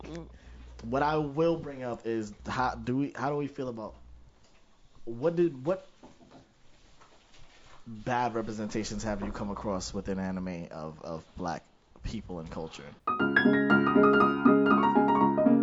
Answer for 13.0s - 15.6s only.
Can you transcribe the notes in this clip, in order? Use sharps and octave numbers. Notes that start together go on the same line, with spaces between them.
D#6
C#2 F6
G#6
C#3 G#3
A#6
C#2 F6
D#6
C#3 G#3
D#6
F6
C#2 D#6
C#3 G#3 D#6
F6
C#2 D#6
C#6
A#5
C#3 G#3 G#5
A#5
C#6
C#2 A#5
D#5
C#3 A#3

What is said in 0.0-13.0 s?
what I will bring up is how do we how do we feel about what did what bad representations have you come across within anime of of black people and culture?